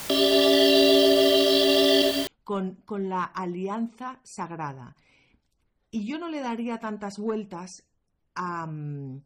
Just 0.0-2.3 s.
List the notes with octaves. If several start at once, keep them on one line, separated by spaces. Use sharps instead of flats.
C#4 G4 D5 E5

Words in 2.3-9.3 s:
con, con la alianza sagrada. Y yo no le daría tantas vueltas a,